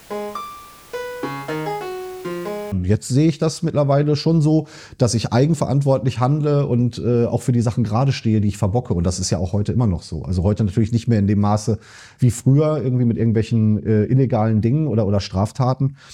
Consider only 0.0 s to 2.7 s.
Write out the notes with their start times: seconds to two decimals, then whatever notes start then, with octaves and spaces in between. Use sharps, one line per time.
0.10 G#3
0.35 D6
0.93 B4
1.23 C#3
1.48 D#3
1.66 G#4
1.81 F#4
2.25 F3
2.45 G#3